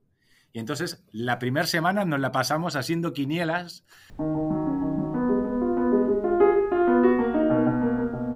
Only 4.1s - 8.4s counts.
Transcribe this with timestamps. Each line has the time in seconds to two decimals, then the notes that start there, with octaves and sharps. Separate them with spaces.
4.19 D#3
4.35 D#3
4.50 F#3
4.66 C#4
4.81 D#3
4.97 F#3
5.14 B3
5.29 G#3
5.44 B3
5.61 F4
5.77 B3
5.92 G#3
6.08 G#3
6.24 F4
6.40 G#4
6.55 G#4
6.71 F4
6.87 B3
7.03 F#4
7.19 A#3
7.34 D#4
7.50 B2
7.66 B2
7.81 A#3
7.97 A#3
8.13 B2